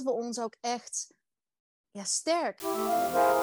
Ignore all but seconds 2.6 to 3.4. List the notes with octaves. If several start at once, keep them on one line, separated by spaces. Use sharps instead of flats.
E4 G4
A3 G4 E5
F2 F5
E4 G#4 A#4 C5 F5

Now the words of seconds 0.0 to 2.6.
we ons ook echt ja, sterk